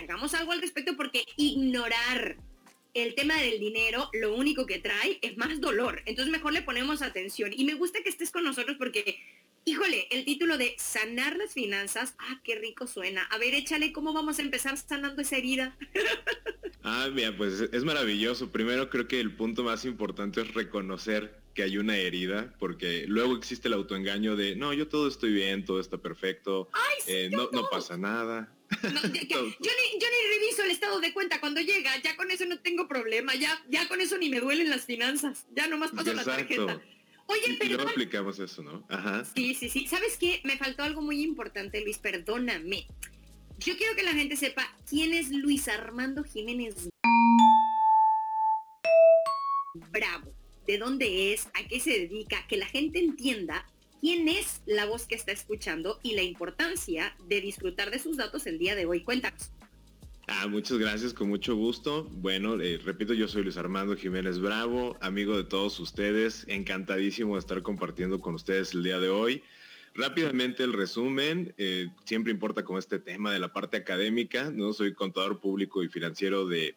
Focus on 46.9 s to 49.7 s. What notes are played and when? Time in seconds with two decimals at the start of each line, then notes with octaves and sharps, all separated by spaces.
47.04 A#3
47.39 A5
48.85 E5
49.26 C#6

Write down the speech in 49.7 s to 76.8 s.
Bravo, de dónde es, a qué se dedica, que la gente entienda quién es la voz que está escuchando y la importancia de disfrutar de sus datos el día de hoy. Cuéntanos. Ah, muchas gracias, con mucho gusto. Bueno, eh, repito, yo soy Luis Armando Jiménez Bravo, amigo de todos ustedes, encantadísimo de estar compartiendo con ustedes el día de hoy. Rápidamente el resumen, eh, siempre importa con este tema de la parte académica, ¿no? Soy contador público y financiero de